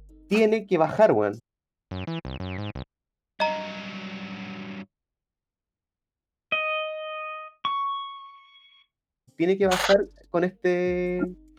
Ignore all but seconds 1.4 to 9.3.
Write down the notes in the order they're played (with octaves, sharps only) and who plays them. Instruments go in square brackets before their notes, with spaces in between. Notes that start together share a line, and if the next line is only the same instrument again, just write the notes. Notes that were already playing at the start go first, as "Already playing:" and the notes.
[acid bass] F#2
E3
C2
F#2
G#2
C2
[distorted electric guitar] G2 F#3 [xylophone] D#5 A#5
[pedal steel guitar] D#5
C#6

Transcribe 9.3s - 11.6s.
Tiene que bajar con este